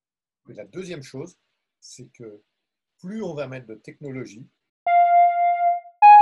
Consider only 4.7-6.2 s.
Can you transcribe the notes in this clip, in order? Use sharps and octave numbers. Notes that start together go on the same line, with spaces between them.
F5
G#5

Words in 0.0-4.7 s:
Et la deuxième chose, c'est que plus on va mettre de technologie,